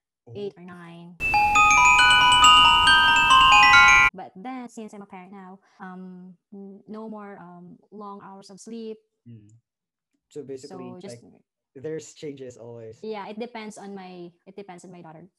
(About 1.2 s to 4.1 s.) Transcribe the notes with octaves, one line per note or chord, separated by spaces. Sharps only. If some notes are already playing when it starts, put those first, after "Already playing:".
Already playing: E7
G#5
D#6 D#7
D7
B5
D#7
F#6 F#7
F#7
B5
F#7
D#6 F7
F#7
A#5
G6 G7
A#5
E7
C6 F#7
F7
G#5 D#7
B6
F6 C#7
D7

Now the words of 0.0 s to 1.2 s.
Oh, eight or nine.